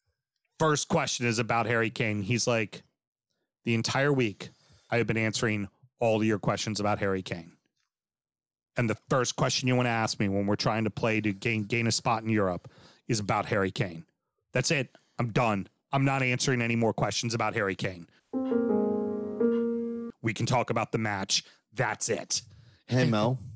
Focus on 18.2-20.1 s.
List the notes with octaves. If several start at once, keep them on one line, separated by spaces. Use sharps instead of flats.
C4
A#3
G#3
A#3